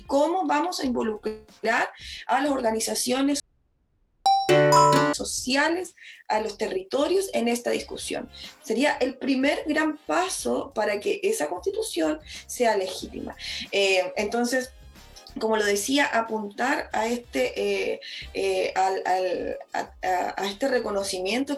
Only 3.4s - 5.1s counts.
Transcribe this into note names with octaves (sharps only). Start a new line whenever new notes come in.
G5
D3 F#4 A4
B5 C6 E6
C#4 D4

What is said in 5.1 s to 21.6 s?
sociales, a los territorios en esta discusión. Sería el primer gran paso para que esa constitución sea legítima. Eh, entonces, como lo decía, apuntar a este, eh, eh, a, este reconocimiento